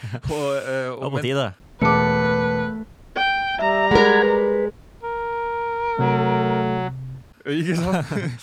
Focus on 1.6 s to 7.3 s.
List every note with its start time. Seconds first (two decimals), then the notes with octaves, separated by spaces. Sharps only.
1.82 E1 A3 B4 A5 D6 C#7
3.17 G5
3.59 G3 E5 A#5
3.91 G#3 A#4 F#5 B5 G#6
4.23 B4
5.03 A#4
5.99 C3 F#3 A3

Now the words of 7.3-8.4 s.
Ikke sant?